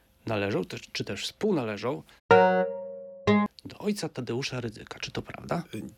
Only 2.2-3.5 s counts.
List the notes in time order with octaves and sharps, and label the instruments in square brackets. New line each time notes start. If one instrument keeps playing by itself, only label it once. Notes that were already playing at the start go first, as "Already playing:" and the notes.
[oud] F#3 [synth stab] A#4
[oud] G#3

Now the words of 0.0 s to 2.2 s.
należą, czy też współnależą